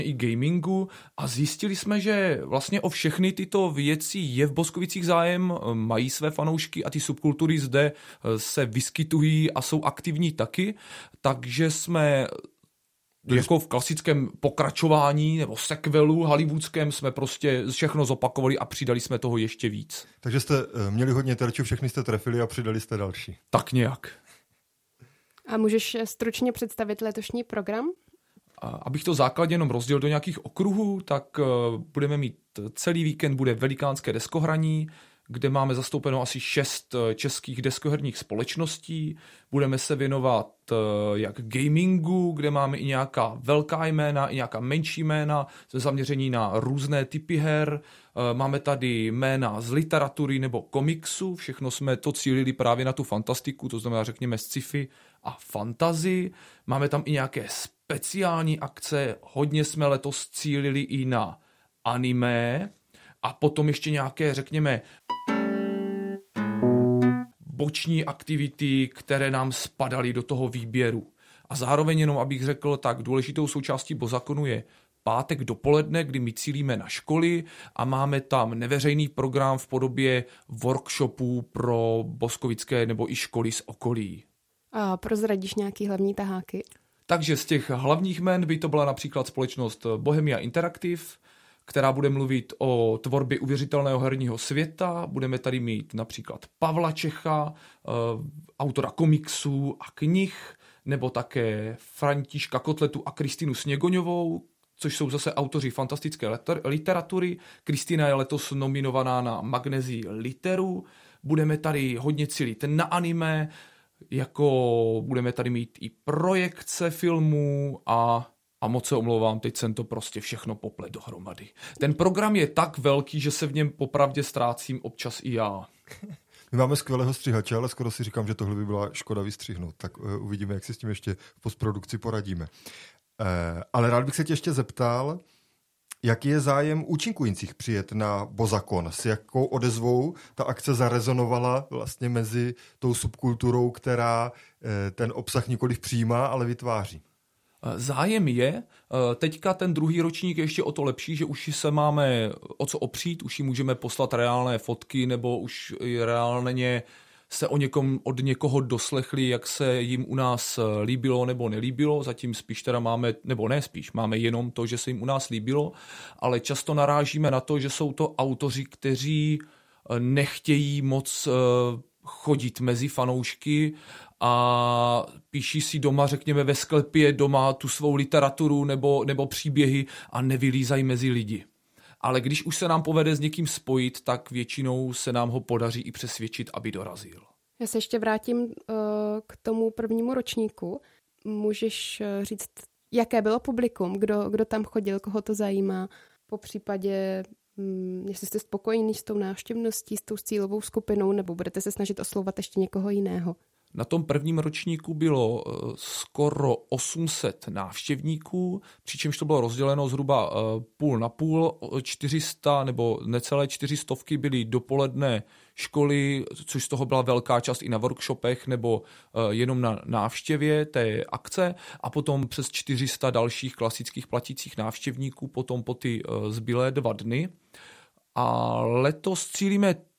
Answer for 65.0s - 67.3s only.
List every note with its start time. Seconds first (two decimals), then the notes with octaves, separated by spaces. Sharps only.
65.10 B5
65.28 G3 A3 C#4
66.36 A2 G#3
66.62 B2
67.02 B3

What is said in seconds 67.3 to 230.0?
boční aktivity, které nám spadaly do toho výběru. A zároveň jenom, abych řekl, tak důležitou součástí Bozakonu je pátek dopoledne, kdy my cílíme na školy a máme tam neveřejný program v podobě workshopů pro boskovické nebo i školy z okolí. A prozradíš nějaký hlavní taháky? Takže z těch hlavních men by to byla například společnost Bohemia Interactive, která bude mluvit o tvorbě uvěřitelného herního světa. Budeme tady mít například Pavla Čecha, eh, autora komiksů a knih, nebo také Františka Kotletu a Kristinu Sněgoňovou, což jsou zase autoři fantastické literatury. Kristina je letos nominovaná na Magnezii literu. Budeme tady hodně cílit na anime, jako budeme tady mít i projekce filmů a a moc se omlouvám, teď jsem to prostě všechno poplet dohromady. Ten program je tak velký, že se v něm popravdě ztrácím občas i já. My máme skvělého střihače, ale skoro si říkám, že tohle by byla škoda vystřihnout. Tak uh, uvidíme, jak si s tím ještě v postprodukci poradíme. Uh, ale rád bych se tě ještě zeptal, Jaký je zájem účinkujících přijet na Bozakon? S jakou odezvou ta akce zarezonovala vlastně mezi tou subkulturou, která eh, ten obsah nikoliv přijímá, ale vytváří? Eh, zájem je, eh, teďka ten druhý ročník je ještě o to lepší, že už se máme o co opřít, už ji můžeme poslat reálné fotky nebo už reálně se o někom, od někoho doslechli, jak se jim u nás eh, líbilo nebo nelíbilo, zatím spíš teda máme, nebo ne spíš, máme jenom to, že se jim u nás líbilo, ale často narážíme na to, že jsou to autoři, kteří nechtějí moc chodit mezi fanoušky a píší si doma, řekněme ve sklepě doma tu svou literaturu nebo, nebo příběhy a nevylízají mezi lidi. Ale když už se nám povede s někým spojit, tak většinou se nám ho podaří i přesvědčit, aby dorazil. Já se ještě vrátím uh, k tomu prvnímu ročníku. Můžeš uh, říct, jaké bylo publikum, kdo, kdo tam chodil, koho to zajímá, po případě Hmm, jestli jste spokojení s tou návštěvností, s tou cílovou skupinou, nebo budete se snažit oslovat ještě někoho jiného? Na tom prvním ročníku bylo eh, skoro 800 návštěvníků, přičemž to bylo rozděleno zhruba eh, půl na půl, 400 nebo necelé 400 byly dopoledne školy, což z toho byla velká část i na workshopech nebo eh, jenom na návštěvě té akce a potom přes 400 dalších klasických platících návštěvníků potom po ty zbylé dva dny. A letos cílíme